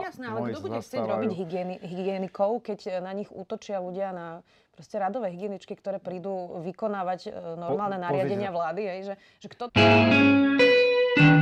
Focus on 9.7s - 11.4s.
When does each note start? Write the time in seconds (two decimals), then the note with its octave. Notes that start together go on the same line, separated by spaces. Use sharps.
9.76 G#2 A#3 E4 G#4
10.11 C#4
10.59 B4
11.17 D#3 D4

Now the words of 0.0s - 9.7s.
Jasné, ale kto bude chcieť robiť hygieni- hygienikov, keď na nich útočia ľudia na proste radové hygieničky, ktoré prídu vykonávať e, normálne po, nariadenia vlády, hej, že, že kto